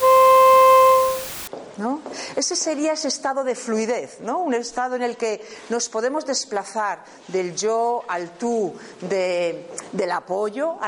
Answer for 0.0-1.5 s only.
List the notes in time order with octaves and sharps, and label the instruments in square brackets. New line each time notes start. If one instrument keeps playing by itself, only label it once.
[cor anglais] C5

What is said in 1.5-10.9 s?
¿No? Ese sería ese estado de fluidez, ¿no? Un estado en el que nos podemos desplazar del yo al tú, del apoyo a